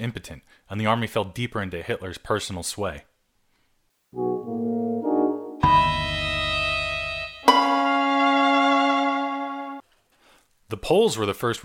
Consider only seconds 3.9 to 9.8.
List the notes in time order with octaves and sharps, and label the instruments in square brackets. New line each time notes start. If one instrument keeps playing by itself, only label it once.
[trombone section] B1 B2 F#4 G#4
A2 A#3
D4 D#4 F#4 G#4 A#4
[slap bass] G1 D#2 D#3 [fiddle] D#5 E5 [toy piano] B5
[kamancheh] C#4 [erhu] F5 [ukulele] B5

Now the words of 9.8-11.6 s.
The Poles were the first